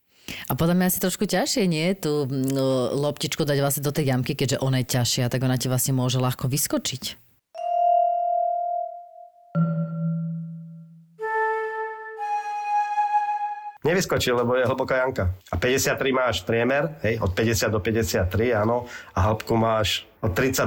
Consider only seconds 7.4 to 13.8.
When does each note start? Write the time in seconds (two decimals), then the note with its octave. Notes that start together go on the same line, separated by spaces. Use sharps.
7.55 E5 F5
9.55 E3
11.20 A4
12.18 G#5